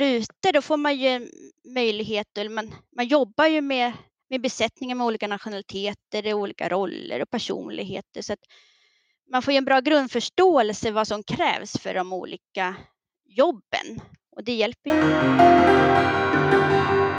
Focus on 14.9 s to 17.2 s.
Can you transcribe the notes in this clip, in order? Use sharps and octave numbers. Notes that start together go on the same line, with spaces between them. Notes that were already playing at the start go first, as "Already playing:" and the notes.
Already playing: F2 D#4
D#3
C3
F2 F4
F2
G4
D#3
G2 G4
G2
D3
D3 G4
G2
G2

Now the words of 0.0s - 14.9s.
ute då får man ju möjlighet, eller man, man jobbar ju med, med besättningar med olika nationaliteter, olika roller och personligheter. Så att man får ju en bra grundförståelse vad som krävs för de olika jobben. Och det hjälper